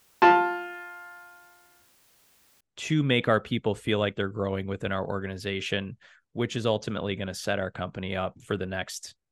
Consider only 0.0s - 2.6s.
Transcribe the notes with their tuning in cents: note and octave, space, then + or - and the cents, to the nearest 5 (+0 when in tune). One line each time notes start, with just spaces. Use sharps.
F4 +10 A5 +0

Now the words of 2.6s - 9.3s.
to make our people feel like they're growing within our organization which is ultimately going to set our company up for the next